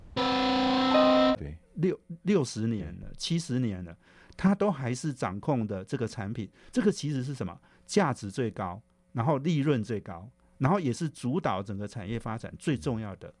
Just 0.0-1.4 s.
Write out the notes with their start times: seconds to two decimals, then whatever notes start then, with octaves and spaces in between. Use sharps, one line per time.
0.17 C4 B4
0.91 D#5 A5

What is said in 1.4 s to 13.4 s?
对，六六十年了，七十年了，它都还是掌控的这个产品。这个其实是什么？价值最高，然后利润最高，然后也是主导整个产业发展最重要的。